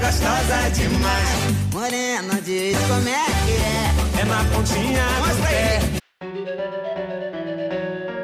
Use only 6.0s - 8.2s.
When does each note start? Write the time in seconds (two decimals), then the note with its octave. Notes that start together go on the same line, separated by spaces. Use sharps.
6.21 F#3 F#4
6.34 G4
6.46 C#5
6.58 G3 D5
6.71 D5
6.84 E5
6.96 F#3 D5
7.09 C#5
7.20 D5
7.33 E3 E5
7.46 D5
7.57 D5
7.70 F#3 C#5
8.08 A#3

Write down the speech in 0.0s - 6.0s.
gostosa demais. Morena diz como é que é. é na pontinha do pé.